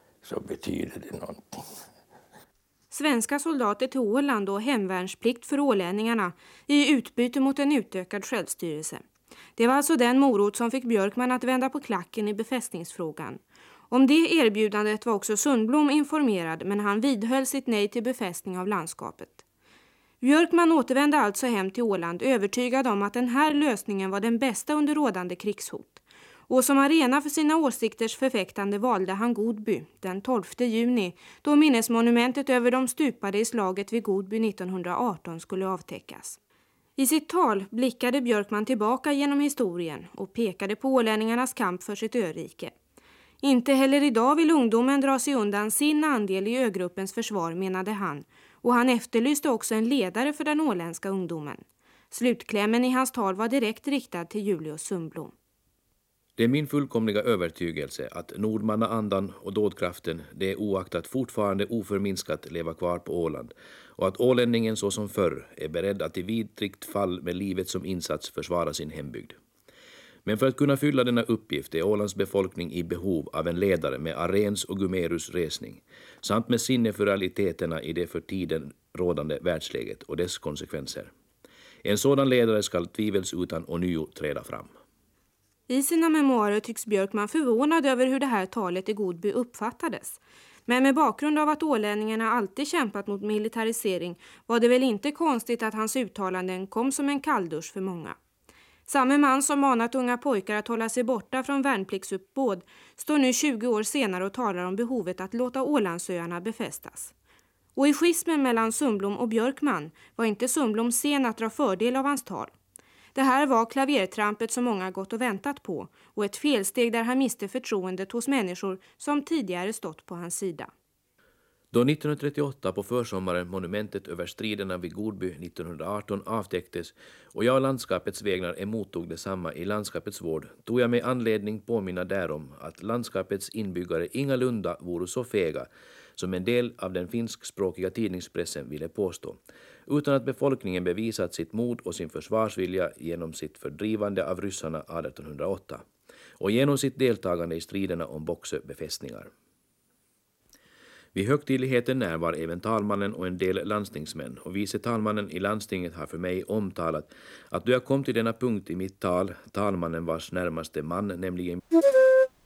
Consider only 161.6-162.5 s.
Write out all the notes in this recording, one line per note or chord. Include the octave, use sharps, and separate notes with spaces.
E4
C#5
C5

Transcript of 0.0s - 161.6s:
så betyder det någonting. Svenska soldater till Åland och hemvärnsplikt för ålänningarna i utbyte mot en utökad självstyrelse. Det var alltså den morot som fick Björkman att vända på klacken i befästningsfrågan. Om det erbjudandet var också Sundblom informerad men han vidhöll sitt nej till befästning av landskapet. Björkman återvände alltså hem till Åland övertygad om att den här lösningen var den bästa under rådande krigshot. Och som arena för sina åsikters förfäktande valde han Godby den 12 juni då minnesmonumentet över de stupade i slaget vid Godby 1918 skulle avtäckas. I sitt tal blickade Björkman tillbaka genom historien och pekade på ålänningarnas kamp för sitt örike. Inte heller idag vill ungdomen dra sig undan sin andel i ögruppens försvar, menade han, och han efterlyste också en ledare för den åländska ungdomen. Slutklämmen i hans tal var direkt riktad till Julius Sundblom. Det är min fullkomliga övertygelse att Nordmannaandan och dådkraften det är oaktat fortfarande oförminskat leva kvar på Åland och att ålänningen så som förr är beredd att i vidrigt fall med livet som insats försvara sin hembygd. Men för att kunna fylla denna uppgift är Ålands befolkning i behov av en ledare med Arens och Gumerus resning, samt med sinne för realiteterna i det för tiden rådande världsläget och dess konsekvenser. En sådan ledare skall tvivelsutan ånyo träda fram. I sina memoarer tycks Björkman förvånad över hur det här talet i Godby uppfattades. Men med bakgrund av att ålänningarna alltid kämpat mot militarisering var det väl inte konstigt att hans uttalanden kom som en kalldusch för många. Samme man som manat unga pojkar att hålla sig borta från värnpliktsuppbåd står nu 20 år senare och talar om behovet att låta Ålandsöarna befästas. Och i schismen mellan Sundblom och Björkman var inte Sundblom sen att dra fördel av hans tal. Det här var klavertrampet som många gått och väntat på och ett felsteg där han miste förtroendet hos människor som tidigare stått på hans sida. Då 1938 på försommaren monumentet över striderna vid Godby 1918 avtäcktes och jag landskapets vägnar emottog detsamma i landskapets vård tog jag med anledning påminna därom att landskapets inbyggare ingalunda vore så fega som en del av den finskspråkiga tidningspressen ville påstå, utan att befolkningen bevisat sitt mod och sin försvarsvilja genom sitt fördrivande av ryssarna 1808 och genom sitt deltagande i striderna om Boxö befästningar. Vid högtidligheten närvar även talmannen och en del landstingsmän och vice talmannen i landstinget har för mig omtalat att då jag kom till denna punkt i mitt tal, talmannen vars närmaste man, nämligen